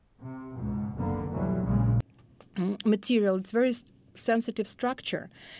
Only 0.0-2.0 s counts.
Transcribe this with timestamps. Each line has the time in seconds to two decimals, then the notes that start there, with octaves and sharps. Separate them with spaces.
0.22 C3
0.57 C#2 G#2 B2
0.95 F#1 C2 D3 A#3 B3
1.31 D2 B2 E3 F#3 G3
1.62 A#1 A#2 C#3 G#3